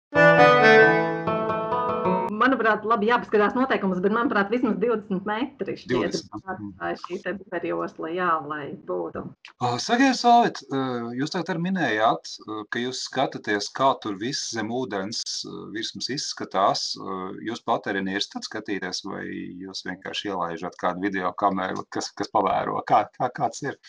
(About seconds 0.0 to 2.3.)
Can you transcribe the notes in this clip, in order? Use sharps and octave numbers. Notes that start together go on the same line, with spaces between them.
E3 D4
D3 B3
A3
E3
A3
A3
B3
A3
F#3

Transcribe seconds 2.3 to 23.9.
manuprāt, labi jāpaskatās noteikumus, bet manuprāt, vismaz 20 metri šķiet, 20. tā ir šī te buferjosla, jā, lai būtu. Sakiet, uh, jūs tagad arī minējāt, ka jūs skatāties, kā tur viss zem ūdens virsmas izskatās. Jūs pat arī nirstat skatīties, vai jūs vienkārši ielaižat kādu video kameru, kas, kas pavēro, kā, kā kāds ir?